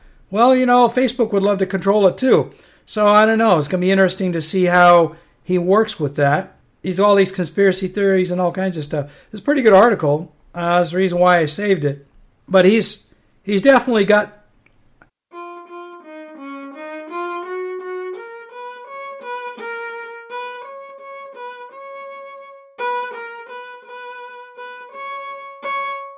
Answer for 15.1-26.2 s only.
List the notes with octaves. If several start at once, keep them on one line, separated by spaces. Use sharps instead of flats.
F4
F4
D#4
C#4
D#4
F4
F#4
F#4
A#4
B4
C#5
B4
A#4
B4
C#5
C#5
B4
C#5
B4
A#4
B4
B4
B4
C#5
C#5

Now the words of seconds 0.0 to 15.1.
Well, you know, Facebook would love to control it too. So I don't know. It's going to be interesting to see how he works with that. He's all these conspiracy theories and all kinds of stuff. It's a pretty good article. Uh, that's the reason why I saved it. But he's he's definitely got